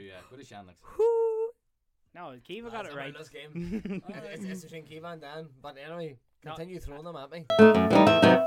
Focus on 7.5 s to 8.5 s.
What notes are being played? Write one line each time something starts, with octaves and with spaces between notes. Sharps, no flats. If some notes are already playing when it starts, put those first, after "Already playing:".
Already playing: E5
A3 D#4
F#2
E3 G3 D#4
E2 E5
C3 F#3 B3 D#4